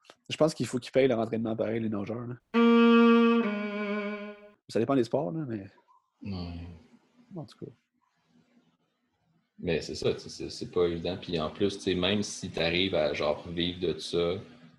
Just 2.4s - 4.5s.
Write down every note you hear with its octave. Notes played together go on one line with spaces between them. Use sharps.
A#3
G#3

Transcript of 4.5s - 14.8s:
Ça dépend des sports, là, mais... En tout cas. Mais c'est ça, c'est pas évident. Puis en plus, même si tu arrives à genre vivre de ça euh,